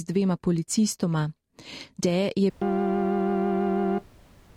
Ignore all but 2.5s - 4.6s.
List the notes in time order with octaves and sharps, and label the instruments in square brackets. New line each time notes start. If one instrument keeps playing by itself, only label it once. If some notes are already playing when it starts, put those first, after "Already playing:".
[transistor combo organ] G3 F4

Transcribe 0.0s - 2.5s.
z dvema policistoma. De je